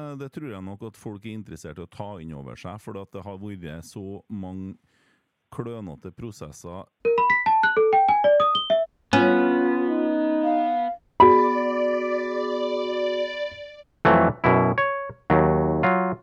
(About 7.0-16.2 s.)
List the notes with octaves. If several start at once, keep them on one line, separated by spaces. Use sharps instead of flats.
A#4
B5
B6
A5
F#6
A4
G5
G#5
D5
D#6
G7
E5
B3 C#4 F4
D#4
F5
B3 F#4 G#4 D5 B5
F2 E3 F#3 A3
F#2 B2 E4
C#5
D#2 F#3
F#3 F4